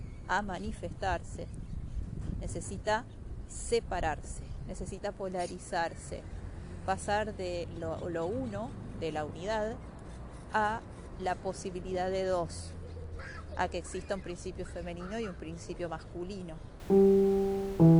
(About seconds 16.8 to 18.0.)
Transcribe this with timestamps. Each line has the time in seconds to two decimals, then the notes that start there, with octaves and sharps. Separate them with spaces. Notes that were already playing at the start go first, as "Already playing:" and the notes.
16.90 G3
17.80 E3